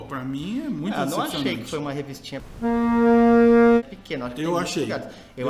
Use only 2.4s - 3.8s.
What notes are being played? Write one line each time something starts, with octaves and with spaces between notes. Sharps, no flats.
A#3